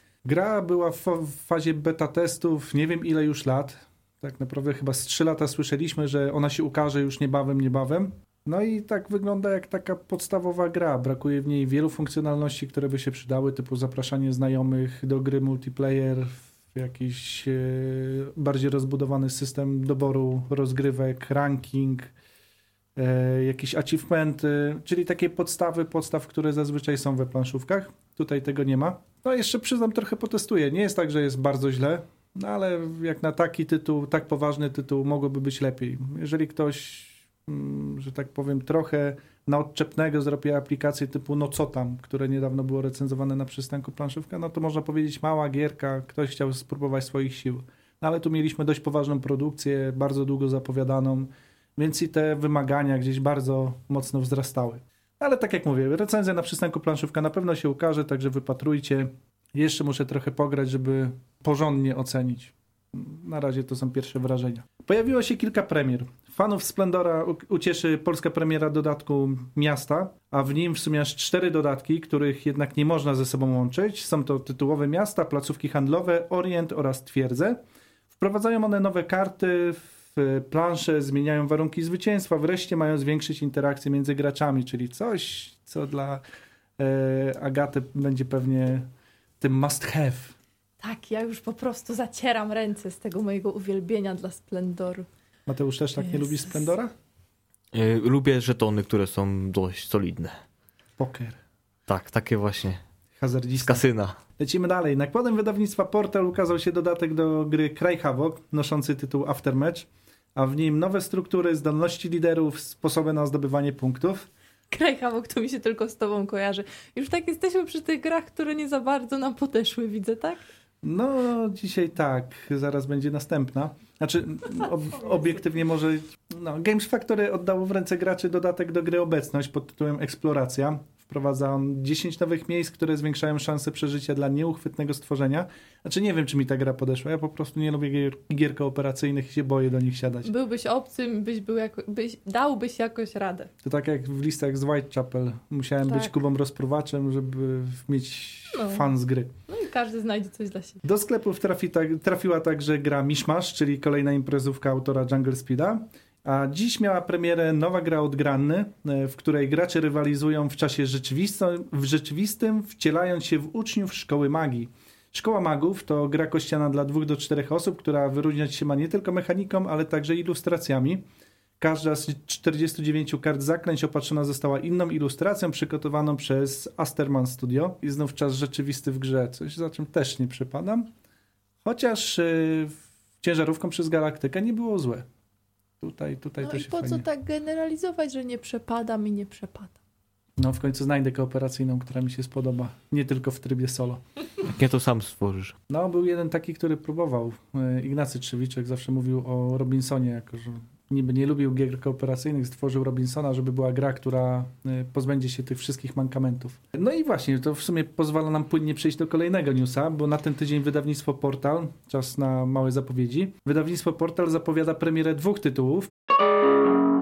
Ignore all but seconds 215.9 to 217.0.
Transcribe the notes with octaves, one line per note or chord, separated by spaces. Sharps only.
C#5
G#3 D5
C#3
F#2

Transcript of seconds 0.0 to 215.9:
Gra była w fazie beta testów nie wiem ile już lat. Tak naprawdę chyba z 3 lata słyszeliśmy, że ona się ukaże już niebawem, niebawem. No i tak wygląda jak taka podstawowa gra. Brakuje w niej wielu funkcjonalności, które by się przydały, typu zapraszanie znajomych do gry multiplayer, jakiś e, bardziej rozbudowany system doboru rozgrywek, ranking, e, jakieś achievementy, czyli takie podstawy podstaw, które zazwyczaj są we planszówkach. Tutaj tego nie ma. No jeszcze przyznam, trochę potestuję. Nie jest tak, że jest bardzo źle, no ale jak na taki tytuł, tak poważny tytuł, mogłoby być lepiej. Jeżeli ktoś, mm, że tak powiem, trochę na odczepnego zrobi aplikację typu no co tam, które niedawno było recenzowane na przystanku planszówka, no to można powiedzieć mała gierka, ktoś chciał spróbować swoich sił. No ale tu mieliśmy dość poważną produkcję, bardzo długo zapowiadaną, więc i te wymagania gdzieś bardzo mocno wzrastały. Ale tak jak mówię, recenzja na przystanku planszówka na pewno się ukaże, także wypatrujcie. Jeszcze muszę trochę pograć, żeby porządnie ocenić. Na razie to są pierwsze wrażenia. Pojawiło się kilka premier. Fanów Splendora ucieszy polska premiera dodatku Miasta, a w nim w sumie aż cztery dodatki, których jednak nie można ze sobą łączyć. Są to tytułowe miasta, placówki handlowe, Orient oraz Twierdze. Wprowadzają one nowe karty w plansze, zmieniają warunki zwycięstwa, wreszcie mają zwiększyć interakcję między graczami, czyli coś, co dla e, Agaty będzie pewnie tym must have. Tak, ja już po prostu zacieram ręce z tego mojego uwielbienia dla Splendoru. Mateusz też tak nie lubi Splendora? Yy, lubię żetony, które są dość solidne. Poker. Tak, takie właśnie. Z Hazardzista. kasyna. Lecimy dalej. Nakładem wydawnictwa Portal ukazał się dodatek do gry Cry Havoc, noszący tytuł Aftermatch, a w nim nowe struktury, zdolności liderów, sposoby na zdobywanie punktów. Kraj Havok to mi się tylko z tobą kojarzy. Już tak jesteśmy przy tych grach, które nie za bardzo nam podeszły, widzę, tak? No, dzisiaj tak, zaraz będzie następna. Znaczy, ob obiektywnie może. No, Games Factory oddało w ręce graczy dodatek do gry Obecność pod tytułem Eksploracja. Wprowadza on 10 nowych miejsc, które zwiększają szanse przeżycia dla nieuchwytnego stworzenia. Znaczy, nie wiem, czy mi ta gra podeszła. Ja po prostu nie lubię gier, gier kooperacyjnych i się boję do nich siadać. Byłbyś obcym, byś był jako, byś, dałbyś jakoś radę. To tak jak w listach z Whitechapel. Musiałem być Tak. Kubą rozpruwaczem, żeby mieć No. fan z gry. No i każdy znajdzie coś dla siebie. Do sklepów trafi tak, trafiła także gra Mishmash, czyli kolejna imprezówka autora Jungle Speeda. A dziś miała premierę nowa gra od Granny, e, w której gracze rywalizują w czasie rzeczywistym, w rzeczywistym, wcielając się w uczniów szkoły magii. Szkoła magów to gra kościana dla dwóch do czterech osób, która wyróżniać się ma nie tylko mechaniką, ale także ilustracjami. Każda z 49 kart zaklęć opatrzona została inną ilustracją przygotowaną przez Asterman Studio. I znów czas rzeczywisty w grze, coś za czym też nie przepadam. Chociaż yy, ciężarówką przez galaktykę nie było złe. Tutaj, tutaj No to i się po fajnie... co tak generalizować, że nie przepadam i nie przepadam? No w końcu znajdę kooperacyjną, która mi się spodoba. Nie tylko w trybie solo. Jak nie to sam stworzysz. No, był jeden taki, który próbował. E, Ignacy Trzewiczek zawsze mówił o Robinsonie, jako że niby nie lubił gier kooperacyjnych, stworzył Robinsona, żeby była gra, która e, pozbędzie się tych wszystkich mankamentów. No i właśnie, to w sumie pozwala nam płynnie przejść do kolejnego newsa, bo na ten tydzień wydawnictwo Portal, czas na małe zapowiedzi, wydawnictwo Portal zapowiada premierę dwóch tytułów.